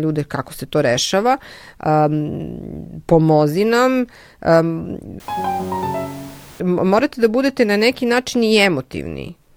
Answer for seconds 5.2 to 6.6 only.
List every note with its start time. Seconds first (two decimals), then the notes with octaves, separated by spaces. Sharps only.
5.28 G#5
5.37 F#2
5.44 G5
5.59 F#2
5.72 A#5
5.83 C#3 A5
5.94 E5